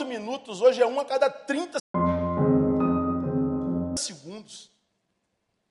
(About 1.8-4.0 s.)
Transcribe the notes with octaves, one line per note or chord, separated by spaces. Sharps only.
F2 C6
D#3 G#3 C4
F2 D#6
D#3 G#3 C4
F2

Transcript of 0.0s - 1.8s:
minutos, hoje é um a cada 30